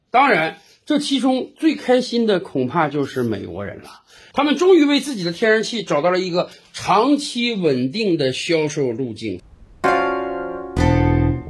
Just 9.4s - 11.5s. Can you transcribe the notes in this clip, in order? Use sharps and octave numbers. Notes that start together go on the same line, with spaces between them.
F3 C#4 D4 F4 F#4 F5
E1 B3 C4 A4